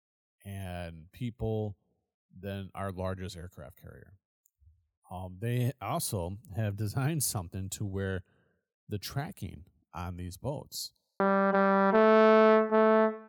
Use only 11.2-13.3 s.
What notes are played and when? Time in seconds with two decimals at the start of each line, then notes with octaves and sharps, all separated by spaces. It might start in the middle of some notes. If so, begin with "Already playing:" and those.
Already playing: G3
11.53 G3
11.93 A3
12.72 A3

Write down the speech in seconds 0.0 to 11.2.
and people than our largest aircraft carrier. Um, they also have designed something to where the tracking on these boats,